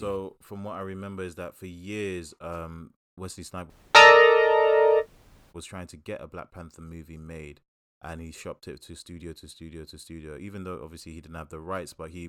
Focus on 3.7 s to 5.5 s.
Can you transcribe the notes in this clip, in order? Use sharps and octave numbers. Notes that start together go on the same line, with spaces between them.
A4 A#4 D5 D#5 A5 A#5